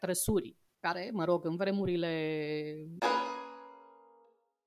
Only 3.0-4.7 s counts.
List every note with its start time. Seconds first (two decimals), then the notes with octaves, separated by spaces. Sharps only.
3.02 A#3 C#4 G#4 A4 B4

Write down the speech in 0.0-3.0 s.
trăsuri, care, mă rog, în vremurile